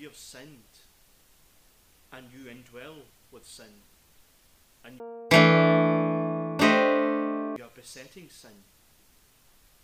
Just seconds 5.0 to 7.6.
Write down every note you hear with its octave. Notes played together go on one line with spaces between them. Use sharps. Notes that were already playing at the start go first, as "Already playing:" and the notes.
Already playing: A#3
E3 A3 D4
A3 D4 G4 C5 D#5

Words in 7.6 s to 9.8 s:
you are besetting sin,